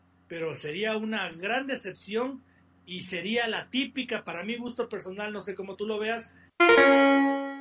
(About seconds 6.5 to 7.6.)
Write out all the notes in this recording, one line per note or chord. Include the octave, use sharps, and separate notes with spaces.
F4
A#4
C#4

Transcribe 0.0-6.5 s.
pero sería una gran decepción y sería la típica, para mi gusto personal, no sé cómo tú lo veas,